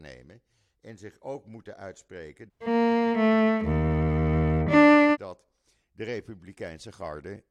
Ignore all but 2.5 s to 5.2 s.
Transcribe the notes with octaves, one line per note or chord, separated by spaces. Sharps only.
A#3
A3
D#2
D4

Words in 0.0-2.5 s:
nemen en zich ook moeten uitspreken